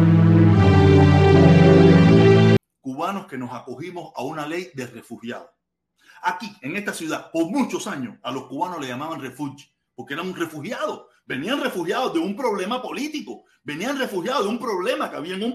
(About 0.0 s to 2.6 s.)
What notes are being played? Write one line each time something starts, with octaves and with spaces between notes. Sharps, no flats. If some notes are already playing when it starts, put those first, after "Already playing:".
Already playing: G#2 E3
F#2 D3 G4
F#2 C#3 E3
A2 E3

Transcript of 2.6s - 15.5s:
cubanos que nos acogimos a una ley de refugiados. Aquí, en esta ciudad, por muchos años, a los cubanos le llamaban refugio, porque eran refugiados. Venían refugiados de un problema político, venían refugiados de un problema que había en un